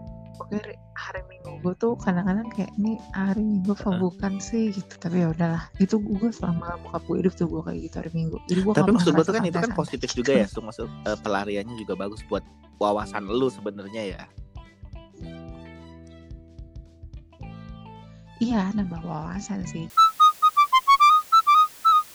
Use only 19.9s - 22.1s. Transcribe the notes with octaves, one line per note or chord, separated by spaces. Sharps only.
E6
D#6
D#6
D6
C6
C#6
D6
D#6
E6
D6
D#6
E6
D#6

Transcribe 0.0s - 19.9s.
Oke hari minggu gue tuh kadang-kadang kayak ini hari minggu apa Ah. bukan sih? Gitu. Tapi ya udahlah. Itu gue selama bokap gue hidup tuh gue kayak gitu hari minggu. Jadi gue tapi maksud gue tuh kan itu kan positif juga ya so, maksud eh, pelariannya juga bagus buat wawasan lu sebenarnya ya. Iya nambah wawasan sih.